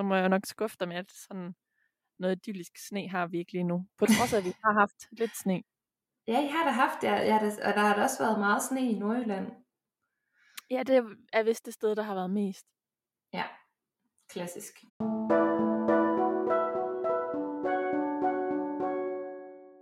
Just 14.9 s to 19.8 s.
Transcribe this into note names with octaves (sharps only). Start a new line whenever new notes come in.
A3
E4 B4 D5
A3
E4 B4 D5
F#4
B4 E5
F#4
E5
B4
D4
F#4 C#5 F#5
D4
F#4 C#5 F#5
D4
F#4 C#5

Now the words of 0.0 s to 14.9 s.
må jeg nok skuffe dig med, at sådan noget idyllisk sne har vi ikke lige nu. På trods af, at vi har haft lidt sne. Ja, jeg har da haft det, ja, og der har da også været meget sne i Nordjylland. Ja, det er vist det sted, der har været mest. Ja, klassisk,